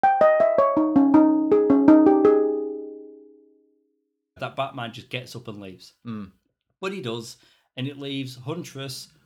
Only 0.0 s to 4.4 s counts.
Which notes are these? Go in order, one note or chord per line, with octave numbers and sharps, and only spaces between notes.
G5
D#5
E5
C#5
D#4
C#4
D#4
G#4
C#4
D#4
G4
G#4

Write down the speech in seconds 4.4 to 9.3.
That Batman just gets up and leaves. Mm. But he does, and it leaves Huntress